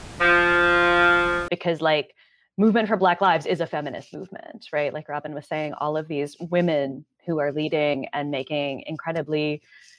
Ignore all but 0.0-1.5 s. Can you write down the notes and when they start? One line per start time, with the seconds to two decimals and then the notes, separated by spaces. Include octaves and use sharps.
0.20 F3